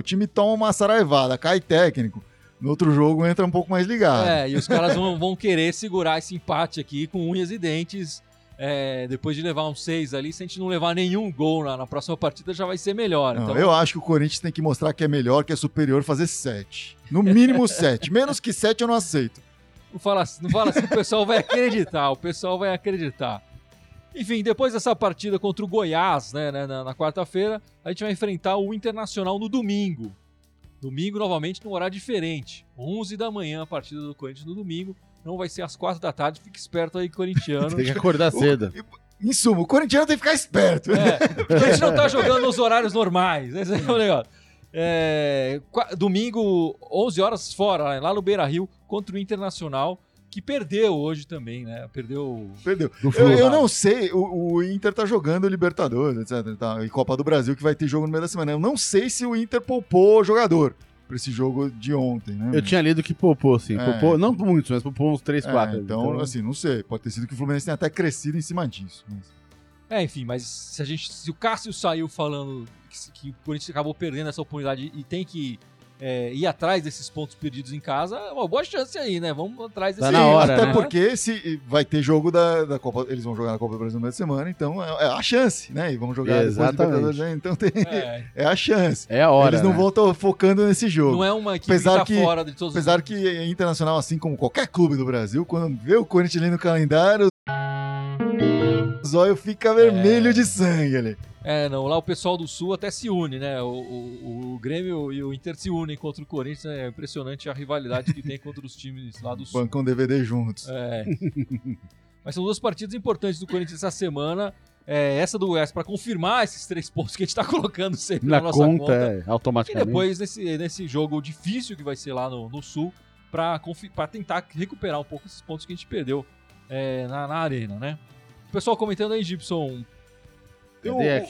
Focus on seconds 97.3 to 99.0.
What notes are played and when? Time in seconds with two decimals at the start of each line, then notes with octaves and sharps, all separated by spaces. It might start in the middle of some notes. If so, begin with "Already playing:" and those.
97.48 C#3 E5 G#5 F#6
98.20 G#3 A#3 B3 A4
98.40 B2 A3 D#4 G4 E5
98.60 A2 C3 E4 A#4 F6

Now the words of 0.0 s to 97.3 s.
O time toma uma saraivada, cai técnico. No outro jogo entra um pouco mais ligado. É, e os caras vão, vão querer segurar esse empate aqui com unhas e dentes. é, depois de levar um seis ali, se a gente não levar nenhum gol na, na próxima partida, já vai ser melhor. Não, então, Eu acho que o Corinthians tem que mostrar que é melhor, que é superior, fazer sete. No mínimo sete. Menos que sete eu não aceito. Não fala, não fala assim, o pessoal vai acreditar, o pessoal vai acreditar. Enfim, depois dessa partida contra o Goiás, né, né, na, na quarta-feira, a gente vai enfrentar o Internacional no domingo. Domingo, novamente, num horário diferente. 11 da manhã, a partida do Corinthians no domingo. Não vai ser às 4 da tarde, fique esperto aí, corintiano. Tem que acordar cedo. Em suma, o corintiano tem que ficar esperto. É, porque a gente não tá jogando nos horários normais. Esse é o negócio. É, domingo, 11 horas fora, lá no Beira Rio, contra o Internacional, que perdeu hoje também, né? Perdeu. Perdeu. Eu, eu não sei, o, o Inter tá jogando Libertadores, etc. Tá, e Copa do Brasil, que vai ter jogo no meio da semana. Eu não sei se o Inter poupou jogador pra esse jogo de ontem, né? Eu tinha lido que poupou, sim. É. Poupou, não muitos, mas poupou uns 3, É, 4. então, assim, não sei. Pode ter sido que o Fluminense tenha até crescido em cima disso. mas- É, enfim, mas se a gente. Se o Cássio saiu falando que, que o Corinthians acabou perdendo essa oportunidade e tem que é, ir atrás desses pontos perdidos em casa, é uma boa chance aí, né? Vamos atrás desse Tá na hora, até né? porque se vai ter jogo da, da Copa, eles vão jogar na Copa do Brasil no meio de semana, então é, é a chance, né? E vão jogar Exatamente. Né? então tem, É, é a chance. É a hora. eles não né? vão estar focando nesse jogo. não é uma equipe Apesar que tá que- fora de todos os Apesar que é internacional, assim como qualquer clube do Brasil, quando vê o Corinthians ali no calendário, o